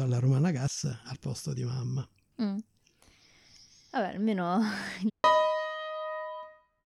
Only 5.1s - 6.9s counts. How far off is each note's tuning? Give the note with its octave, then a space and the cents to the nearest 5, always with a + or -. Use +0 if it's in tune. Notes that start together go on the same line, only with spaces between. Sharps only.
D#5 +0 B5 +5